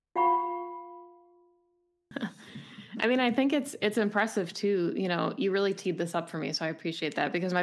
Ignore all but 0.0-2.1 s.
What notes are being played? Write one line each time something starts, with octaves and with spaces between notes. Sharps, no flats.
F4 F5 F#5 B5 C#6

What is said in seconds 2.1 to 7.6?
I mean, I think it's it's impressive too. You know, you really teed this up for me, so I appreciate that because my